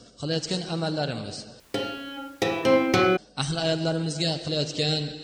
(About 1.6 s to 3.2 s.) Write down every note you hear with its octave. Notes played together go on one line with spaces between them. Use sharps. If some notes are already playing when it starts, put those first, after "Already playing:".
C#4
E3
C4
F#3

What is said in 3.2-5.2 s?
ahli ayollarimizga qilayotgan